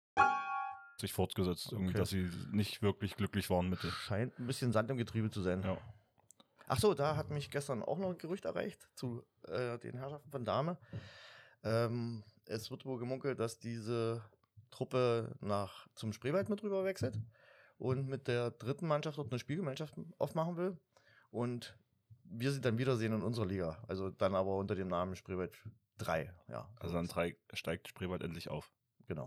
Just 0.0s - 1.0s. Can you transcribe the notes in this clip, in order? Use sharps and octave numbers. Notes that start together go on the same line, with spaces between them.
G5 G#5 C#6 F6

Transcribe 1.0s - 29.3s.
sich fortgesetzt, Okay. dass sie nicht wirklich glücklich waren mit Scheint ein bisschen Sand im Getriebe zu sein. ja. Ach so, da hat mich gestern auch noch ein Gerücht erreicht zu äh, den Herrschaften von Dame. Ähm, es wird wohl gemunkelt, dass diese Truppe nach zum Spreewald mit rüber wechselt und mit der dritten Mannschaft dort eine Spielgemeinschaft aufmachen will. Und wir sie dann wiedersehen in unserer Liga. Also dann aber unter dem Namen Spreewald 3. Ja, Also dann drei, steigt Spreewald endlich auf genau.